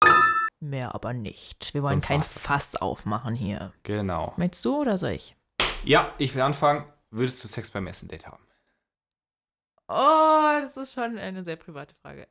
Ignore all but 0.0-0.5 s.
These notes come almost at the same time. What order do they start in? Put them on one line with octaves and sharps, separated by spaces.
D#6 A6 E6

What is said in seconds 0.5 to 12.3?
Mehr aber nicht. Wir wollen Sonst kein war's. Fass aufmachen hier. Genau. Möchtest du oder soll ich? Ja, ich will anfangen. Würdest du Sex beim ersten Date haben? Oh, das ist schon eine sehr private Frage.